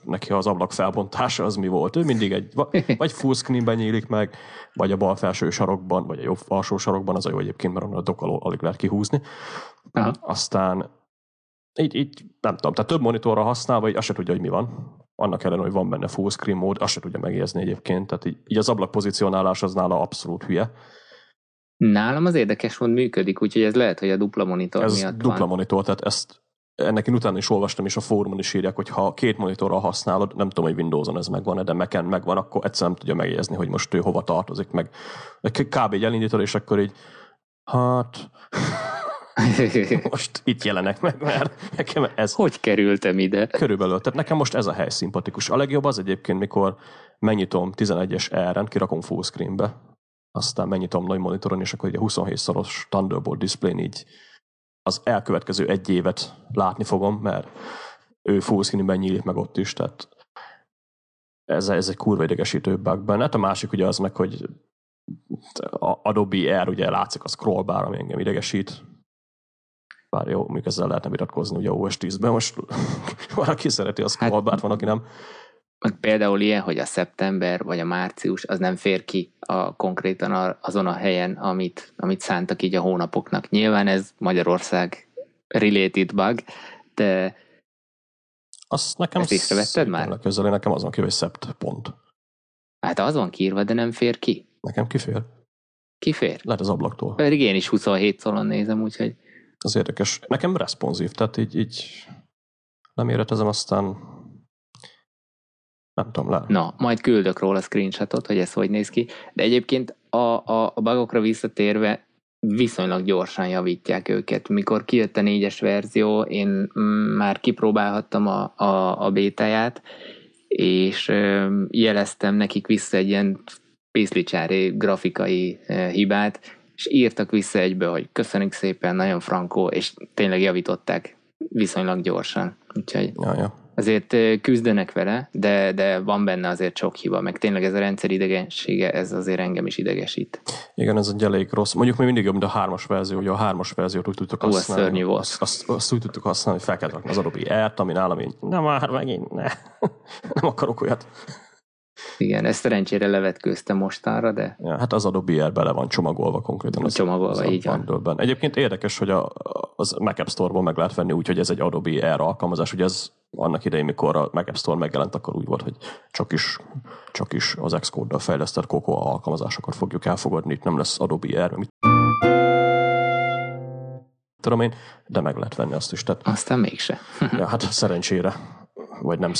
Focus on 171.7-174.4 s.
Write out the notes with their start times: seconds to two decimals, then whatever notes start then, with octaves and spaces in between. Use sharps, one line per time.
171.83 E2 A#2 D4 D6
172.22 C3 B3 F4 F5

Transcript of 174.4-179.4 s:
tudom én, de meg lehet venni azt is. Tehát, aztán mégse. ja, hát szerencsére. Vagy nem.